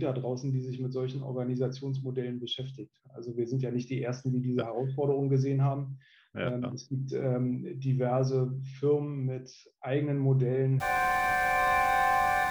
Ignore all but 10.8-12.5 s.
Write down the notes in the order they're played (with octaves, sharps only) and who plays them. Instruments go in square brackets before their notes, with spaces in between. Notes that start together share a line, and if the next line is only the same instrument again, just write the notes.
[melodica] C5 D5 F#5 G5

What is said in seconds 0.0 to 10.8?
da draußen, die sich mit solchen Organisationsmodellen beschäftigt. Also wir sind ja nicht die Ersten, die diese Herausforderung gesehen haben. Ja, ähm, es gibt ähm, diverse Firmen mit eigenen Modellen.